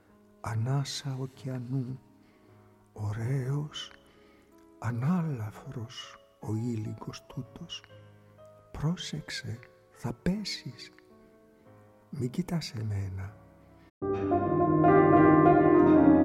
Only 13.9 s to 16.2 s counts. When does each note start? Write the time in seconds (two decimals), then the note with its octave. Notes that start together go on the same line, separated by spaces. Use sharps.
14.02 G2 G4
14.23 G2
14.31 F4
14.45 D#3
14.60 F4
14.67 D#3
14.84 F4
14.88 G2 G4
15.10 D#3 F4
15.17 G4
15.31 D#3
15.46 F4
15.52 D#3
15.74 F2 D#4
15.86 D#4
15.96 F2 C#4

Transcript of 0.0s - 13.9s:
ανάσα ωκεανού, ωραίος, ανάλαφρος ο ήλικος τούτος. Πρόσεξε, θα πέσεις. Μην κοιτάς εμένα.